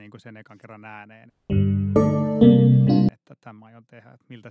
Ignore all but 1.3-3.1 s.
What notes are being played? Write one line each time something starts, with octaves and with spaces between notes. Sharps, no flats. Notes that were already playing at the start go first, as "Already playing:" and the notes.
G2 D3 G3
D3 A3 D#4 A4 D5
C3 G3 A#3
C3 G3 D4 F4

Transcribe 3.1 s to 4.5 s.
että tämä aion tehdä, että miltä